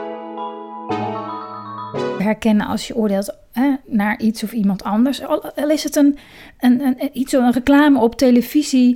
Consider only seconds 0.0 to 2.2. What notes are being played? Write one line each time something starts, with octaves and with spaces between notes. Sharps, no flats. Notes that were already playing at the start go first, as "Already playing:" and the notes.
Already playing: A3 E4 G#4 B4 E5 G#5
G#5 B5
A2 G#3 D#4 A4 F#5 A5
E5 G#5
C#6 E6
B5 D#6
E6
D#6
C#6
B5 D#6
C#3 G#3 B3 F#4 B4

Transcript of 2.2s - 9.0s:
herkennen als je oordeelt naar iets of iemand anders. Al is het een, een, een, iets, een reclame op televisie,